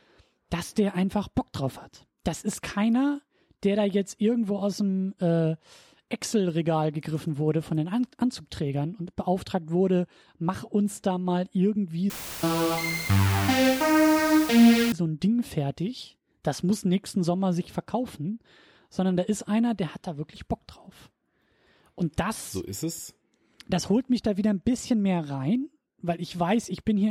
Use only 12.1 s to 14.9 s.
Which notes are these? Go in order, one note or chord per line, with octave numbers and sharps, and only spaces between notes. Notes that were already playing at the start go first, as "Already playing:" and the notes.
E3
C7
G2
C4
D#4
A#3